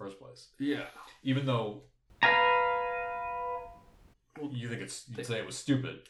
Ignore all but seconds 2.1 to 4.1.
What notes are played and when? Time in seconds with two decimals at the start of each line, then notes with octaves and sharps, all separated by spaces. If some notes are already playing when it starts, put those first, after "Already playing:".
2.23 B4 F5 G#5 A#5